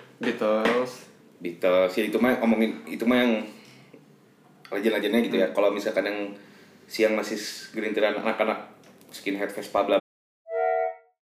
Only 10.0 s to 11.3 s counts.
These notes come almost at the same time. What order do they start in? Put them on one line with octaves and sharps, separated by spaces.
E5 A#4 F#5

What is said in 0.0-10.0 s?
Beatles Beatles ya itu mah ngomongin itu mah yang legend-legendnya gitu Hmm. ya kalau misalkan yang siang masih gerintiran anak-anak skinhead Vespa bla